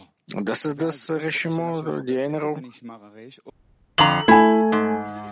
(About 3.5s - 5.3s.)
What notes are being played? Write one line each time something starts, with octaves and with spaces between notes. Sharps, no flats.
F2 D3 A#5 F#7
A3 E4 G#5
G#2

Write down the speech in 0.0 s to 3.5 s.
Und das ist das Rishimot, die Erinnerung?